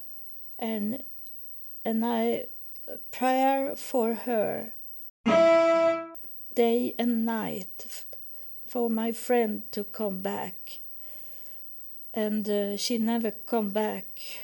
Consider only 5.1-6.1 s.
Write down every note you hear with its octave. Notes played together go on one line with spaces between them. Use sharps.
E4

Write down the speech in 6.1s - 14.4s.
day and night for my friend to come back. And uh, she never come back